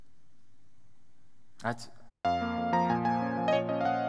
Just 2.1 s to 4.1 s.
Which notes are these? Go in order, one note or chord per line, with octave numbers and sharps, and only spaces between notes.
F2 F5
A#3
F2
F3 A#5
A#2 G#5
A#3 G#5
C#4
F3
D#5
A#2 C#5
C#4 D#5
F5
A#2 F#5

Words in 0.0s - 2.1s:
That's,